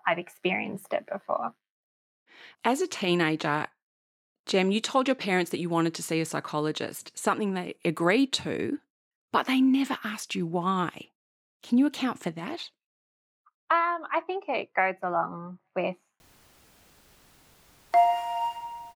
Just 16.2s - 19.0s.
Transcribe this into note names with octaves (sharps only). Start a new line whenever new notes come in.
F5 A#5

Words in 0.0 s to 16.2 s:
I've experienced it before." As a teenager, Jem, you told your parents that you wanted to see a psychologist, something they agreed to, but they never asked you why. Can you account for that? Um, I think it goes along with